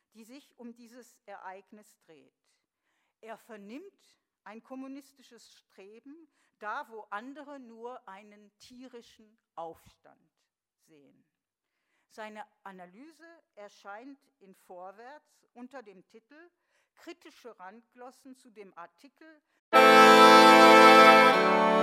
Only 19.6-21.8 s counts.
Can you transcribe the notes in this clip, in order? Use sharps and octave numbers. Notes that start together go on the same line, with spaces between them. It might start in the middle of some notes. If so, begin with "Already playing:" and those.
E3 A3 C4 E4 A4
F#3 A3 D4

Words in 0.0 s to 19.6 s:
die sich um dieses Ereignis dreht. Er vernimmt ein kommunistisches Streben, da wo andere nur einen tierischen Aufstand sehen. Seine Analyse erscheint in Vorwärts unter dem Titel Kritische Randglossen zu dem Artikel